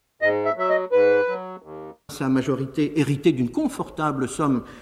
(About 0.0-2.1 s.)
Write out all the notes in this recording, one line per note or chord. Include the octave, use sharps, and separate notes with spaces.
G#2 D#5
E5
F#3 E5
D#5
G#2 B4
F#3
D#2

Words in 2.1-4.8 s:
sa majorité, hérité d'une confortable somme